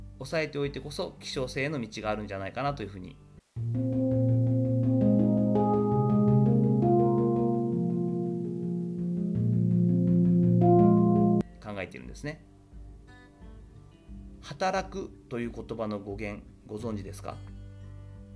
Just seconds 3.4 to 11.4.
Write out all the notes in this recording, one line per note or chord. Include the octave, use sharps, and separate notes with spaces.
A#2
C4
C4
A#2
A#2
C4
A#2
C4
G#3
D#4
D#4
G#4
G#4
C3
G#3
C3
A#3
A#3
F4
A#4
A#3
A#3
A#4
F3
F4
F4
F4
G#4
F3
F3
F3
G#3
A#2
F3
F3
C4
F3
F3
A#2
F4
G#3
G#3
G#3